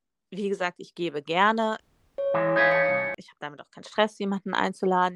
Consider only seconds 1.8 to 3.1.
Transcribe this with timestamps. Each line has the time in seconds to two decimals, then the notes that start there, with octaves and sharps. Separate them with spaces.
2.18 C#5
2.34 E3 G#3
2.56 D#4 G#4 B4 C#5 F5
2.72 A5 A6 C#7
2.88 C2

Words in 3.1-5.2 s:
Ich habe damit auch keinen Stress, jemanden einzuladen.